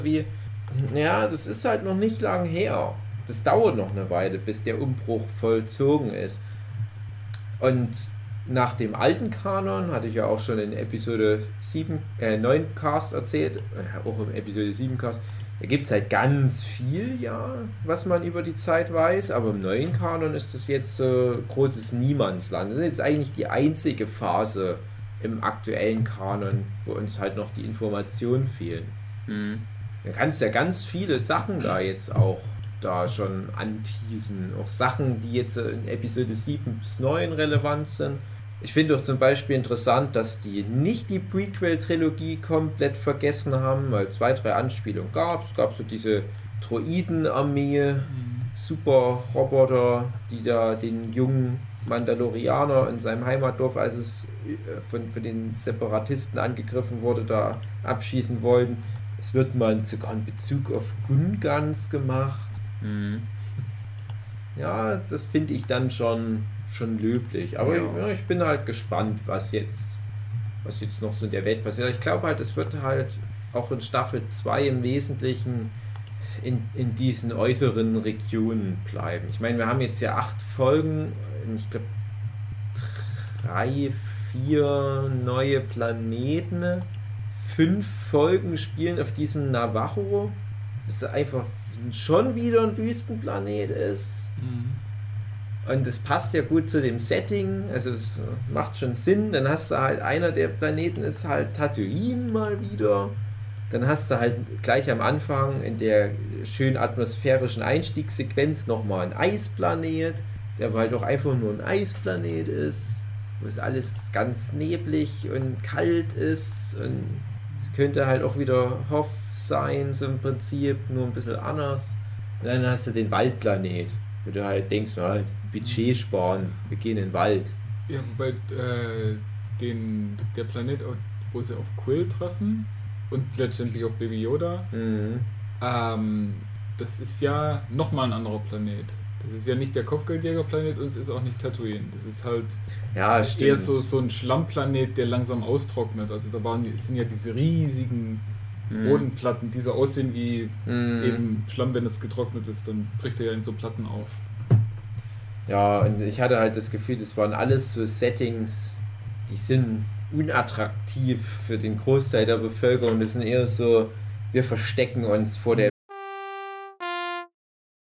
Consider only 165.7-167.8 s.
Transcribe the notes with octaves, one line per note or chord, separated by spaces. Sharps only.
G4
F4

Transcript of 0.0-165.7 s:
wie, ja, das ist halt noch nicht lang her. Das dauert noch eine Weile, bis der Umbruch vollzogen ist. Und nach dem alten Kanon, hatte ich ja auch schon in Episode 7, äh, 9 Cast erzählt, äh, auch im Episode 7 Cast, da gibt es halt ganz viel, ja, was man über die Zeit weiß, aber im neuen Kanon ist das jetzt so großes Niemandsland. Das ist jetzt eigentlich die einzige Phase im aktuellen Kanon, wo uns halt noch die Informationen fehlen. Mhm. Du kannst ja ganz viele Sachen da jetzt auch da schon anteasen. Auch Sachen, die jetzt in Episode 7 bis 9 relevant sind. Ich finde auch zum Beispiel interessant, dass die nicht die Prequel-Trilogie komplett vergessen haben, weil zwei, drei Anspielungen gab. Es gab so diese Droiden-Armee, super Roboter, die da den jungen Mandalorianer in seinem Heimatdorf, als es äh, von, von den Separatisten angegriffen wurde, da abschießen wollten. Es wird mal sogar ein Bezug auf Gungans gemacht. Mhm. Ja, das finde ich dann schon, schon löblich. Aber Ja. ich, ja, ich bin halt gespannt, was jetzt, was jetzt noch so in der Welt passiert. Ich glaube halt, es wird halt auch in Staffel 2 im Wesentlichen in, in diesen äußeren Regionen bleiben. Ich meine, wir haben jetzt ja acht Folgen, ich glaube drei, vier neue Planeten, fünf Folgen spielen auf diesem Navajo. Das einfach schon wieder ein Wüstenplanet ist. Mhm. Und das passt ja gut zu dem Setting, also es macht schon Sinn. Dann hast du halt einer der Planeten ist halt Tatooine mal wieder. Dann hast du halt gleich am Anfang in der schön atmosphärischen Einstiegssequenz nochmal einen Eisplanet, der halt auch einfach nur ein Eisplanet ist, wo es alles ganz neblig und kalt ist. Und es könnte halt auch wieder Hoff sein, so im Prinzip, nur ein bisschen anders. Und dann hast du den Waldplanet, wo du halt denkst, na, Budget sparen, wir gehen in den Wald. Ja, wobei äh, den, der Planet, wo sie auf Quill treffen und letztendlich auf Baby Yoda, Mhm. ähm, das ist ja nochmal ein anderer Planet. Das ist ja nicht der Kopfgeldjägerplanet und es ist auch nicht Tatooine. Das ist halt Ja, stimmt. eher so, so ein Schlammplanet, der langsam austrocknet. Also da waren, es sind ja diese riesigen Mhm. Bodenplatten, die so aussehen wie Mhm. eben Schlamm, wenn es getrocknet ist, dann bricht er ja in so Platten auf. Ja, und ich hatte halt das Gefühl, das waren alles so Settings, die sind unattraktiv für den Großteil der Bevölkerung. Das sind eher so, wir verstecken uns vor der